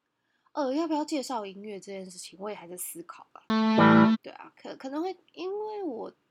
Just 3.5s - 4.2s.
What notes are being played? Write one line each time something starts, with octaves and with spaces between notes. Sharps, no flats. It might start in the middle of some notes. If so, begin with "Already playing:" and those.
Already playing: A3
A2 E3 G3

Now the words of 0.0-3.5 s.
呃，要不要介绍音乐这件事情，我也还在思考吧。